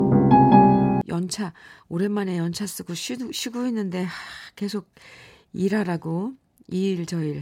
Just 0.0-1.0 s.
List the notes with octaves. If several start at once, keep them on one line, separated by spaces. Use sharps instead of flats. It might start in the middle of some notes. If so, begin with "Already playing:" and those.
Already playing: C#2 C3 G3
C#2
C3 G#5
G3 G#5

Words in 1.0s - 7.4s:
연차, 오랜만에 연차 쓰고 쉬고, 쉬고 있는데, 계속 일하라고, 이 일, 저 일,